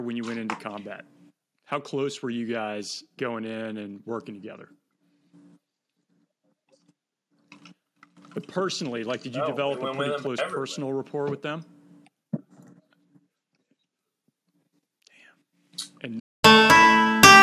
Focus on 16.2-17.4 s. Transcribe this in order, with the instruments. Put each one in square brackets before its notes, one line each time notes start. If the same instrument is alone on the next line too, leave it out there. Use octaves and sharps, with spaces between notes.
[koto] A3
E4
G4